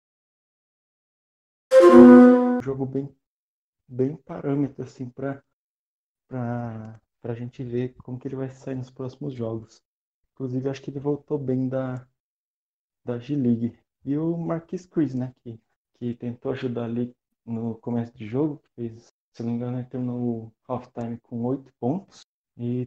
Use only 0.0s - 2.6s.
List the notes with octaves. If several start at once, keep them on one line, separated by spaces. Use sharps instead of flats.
C5
F4
B3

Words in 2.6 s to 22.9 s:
jogo bem, bem parâmetro assim, para para a gente ver como que ele vai sair nos próximos jogos. Inclusive, acho que ele voltou bem da, da G-League. E o Marquis Chris, né, que, que tentou ajudar ali no começo de jogo, que fez, se não me engano, ele terminou o halftime com 8 pontos e